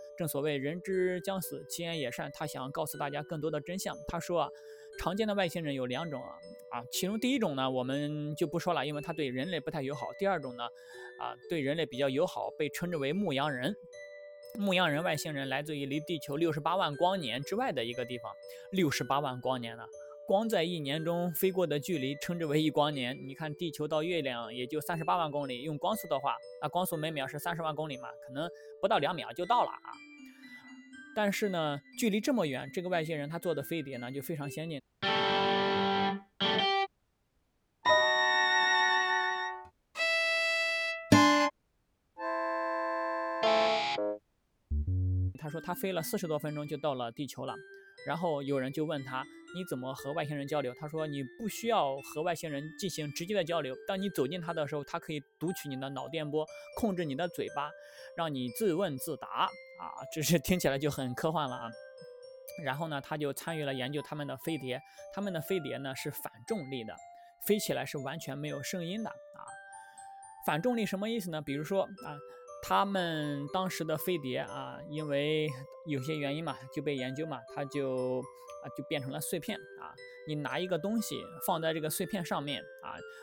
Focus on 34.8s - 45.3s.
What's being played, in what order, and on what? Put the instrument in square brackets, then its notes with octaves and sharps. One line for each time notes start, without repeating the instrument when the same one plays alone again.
[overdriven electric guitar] G3 A4
G3 A3
G4
[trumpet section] F#4 A5 [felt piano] D#5 B5 [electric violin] A#6
[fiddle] E5
[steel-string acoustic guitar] D4 [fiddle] G#5 C6
[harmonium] E4 C5 A5
[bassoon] A3 [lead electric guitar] F4 G#4
[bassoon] G#2
[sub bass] D2
F#2